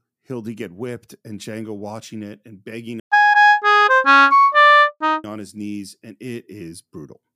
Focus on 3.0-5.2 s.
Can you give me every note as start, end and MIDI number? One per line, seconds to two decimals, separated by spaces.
3.13 3.31 80
3.35 3.53 80
3.64 3.88 68
3.89 3.99 72
4.06 4.26 61
4.32 4.47 85
4.54 4.84 74
5.02 5.15 63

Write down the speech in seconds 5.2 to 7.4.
on his knees, and it is brutal.